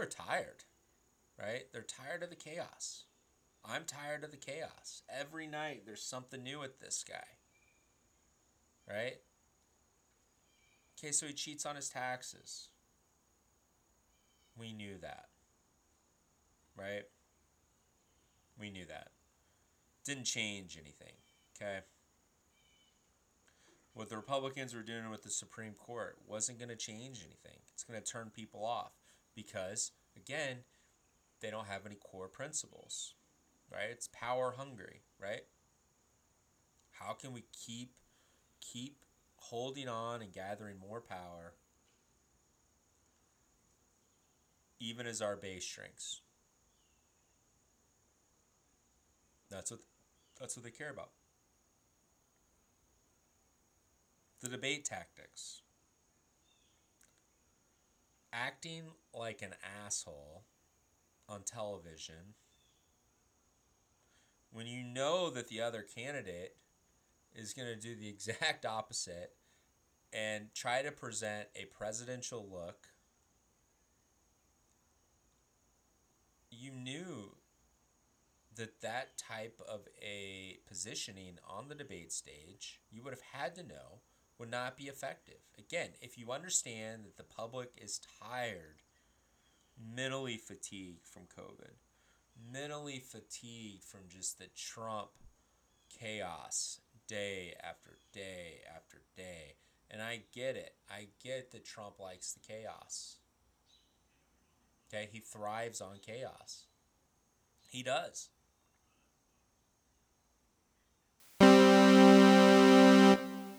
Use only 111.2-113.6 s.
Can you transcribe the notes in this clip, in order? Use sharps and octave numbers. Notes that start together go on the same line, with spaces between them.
G3 C4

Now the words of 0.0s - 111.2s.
are tired, right? They're tired of the chaos. I'm tired of the chaos. Every night there's something new with this guy right? Okay, so he cheats on his taxes. We knew that. Right? We knew that. Didn't change anything. Okay? what the Republicans were doing with the Supreme Court wasn't going to change anything. It's going to turn people off because, again, they don't have any core principles, right? It's power hungry, right? How can we keep keep holding on and gathering more power even as our base shrinks? That's what that's what they care about. The debate tactics. Acting like an asshole on television when you know that the other candidate is going to do the exact opposite and try to present a presidential look, you knew that that type of a positioning on the debate stage, you would have had to know would not be effective. Again, if you understand that the public is tired, mentally fatigued from COVID, mentally fatigued from just the Trump chaos day after day after day. And I get it. I get that Trump likes the chaos. Okay, he thrives on chaos. He does.